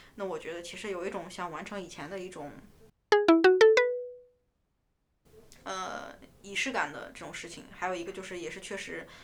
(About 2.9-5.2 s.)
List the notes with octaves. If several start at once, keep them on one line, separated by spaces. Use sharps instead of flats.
G#4
E4
F#4
A4
B4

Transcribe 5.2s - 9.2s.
呃，仪式感的这种事情，还有一个就是，也是确实